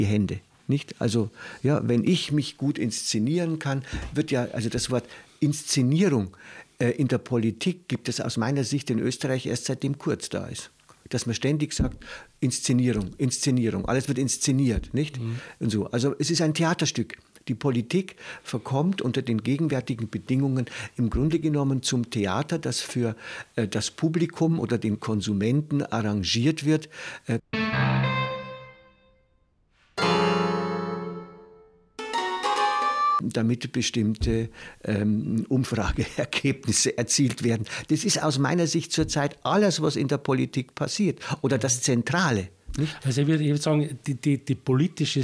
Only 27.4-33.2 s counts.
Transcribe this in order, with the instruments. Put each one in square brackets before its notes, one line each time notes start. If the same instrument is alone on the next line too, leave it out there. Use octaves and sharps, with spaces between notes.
[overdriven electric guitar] A3
C2
C5
[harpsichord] G2 C#3 [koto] F3 F5 [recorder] A4
[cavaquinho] A4
F#4 A#5
G#4 C5 C#6 D#6
G#4 C5 D5
D5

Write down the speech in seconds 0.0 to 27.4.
Hände. Nicht? Also, ja, wenn ich mich gut inszenieren kann, wird ja, also das Wort Inszenierung in der Politik gibt es aus meiner Sicht in Österreich erst seitdem Kurz da ist dass man ständig sagt, Inszenierung, Inszenierung, alles wird inszeniert, nicht? Mhm. Und so. Also es ist ein Theaterstück. Die Politik verkommt unter den gegenwärtigen Bedingungen im Grunde genommen zum Theater, das für äh, das Publikum oder den Konsumenten arrangiert wird, äh,